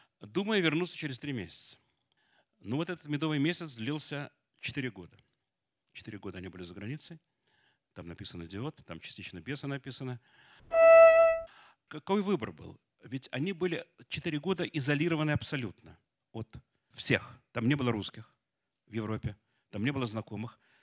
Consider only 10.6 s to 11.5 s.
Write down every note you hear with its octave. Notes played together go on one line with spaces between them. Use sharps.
E5